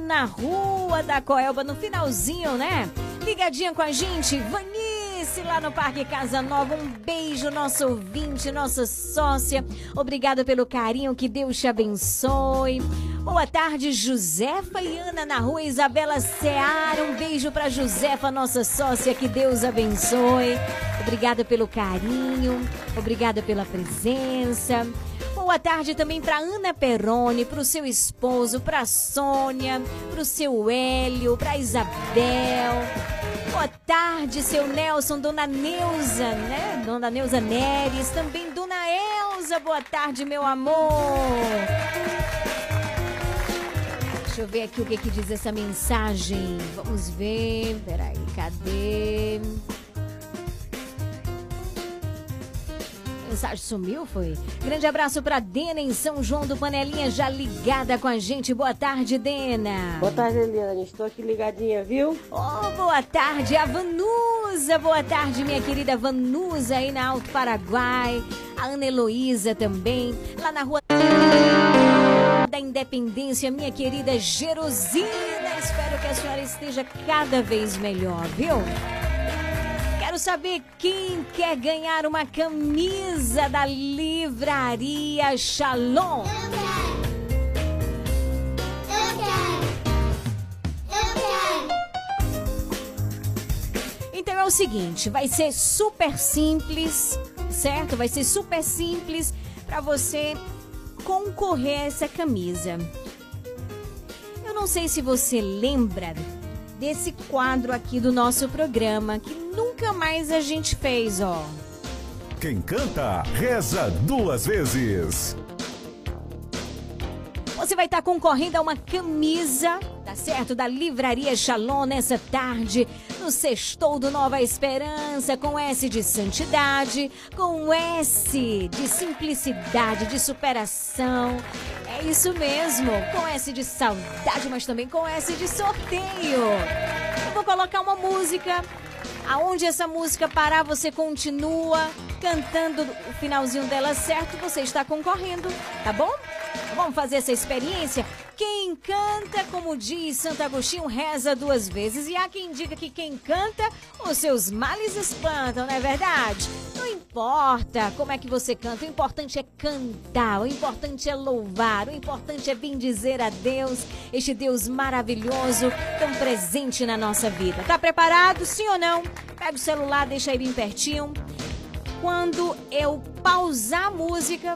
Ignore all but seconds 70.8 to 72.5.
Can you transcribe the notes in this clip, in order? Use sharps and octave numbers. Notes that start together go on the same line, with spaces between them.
D3 D4
D#4
G3 D#4
D#4
D3 D4
G3
D3 C4
G3
D3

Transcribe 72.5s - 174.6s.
da Independência, minha querida Jerosina. Espero que a senhora esteja cada vez melhor, viu? Quero saber quem quer ganhar uma camisa da Livraria Shalom. Então é o seguinte, vai ser super simples, certo? Vai ser super simples para você concorrer a essa camisa. Eu não sei se você lembra desse quadro aqui do nosso programa que nunca mais a gente fez, ó. Quem canta, reza duas vezes. Você vai estar concorrendo a uma camisa, tá certo? Da Livraria Shalom nessa tarde, no Sextou do Nova Esperança, com S de santidade, com S de simplicidade, de superação. É isso mesmo, com S de saudade, mas também com S de sorteio. Eu vou colocar uma música. Aonde essa música parar, você continua cantando o finalzinho dela certo, você está concorrendo, tá bom? Vamos fazer essa experiência? Quem canta, como diz Santo Agostinho, reza duas vezes. E há quem diga que quem canta, os seus males espantam, não é verdade? Não importa como é que você canta, o importante é cantar, o importante é louvar, o importante é bendizer a Deus, este Deus maravilhoso, tão presente na nossa vida. Tá preparado, sim ou não? Pega o celular, deixa aí bem pertinho. Quando eu pausar a música,